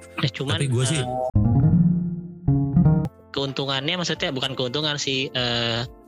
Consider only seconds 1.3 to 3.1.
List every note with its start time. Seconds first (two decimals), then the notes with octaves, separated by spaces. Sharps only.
1.35 G#2
1.45 A#2
1.55 C#3
1.63 D#3
1.72 F3
2.48 C#3
2.76 F3
2.85 D#3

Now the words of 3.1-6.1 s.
keuntungannya maksudnya bukan keuntungan sih eh,